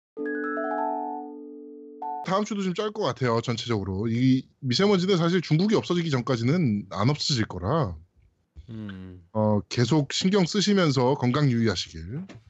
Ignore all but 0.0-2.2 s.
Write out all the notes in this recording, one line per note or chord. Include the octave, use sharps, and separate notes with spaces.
B3 D4 A4
G#6
F#6
E6 G#6
E5
F#5
G#5
F#5 A5
F#5 A5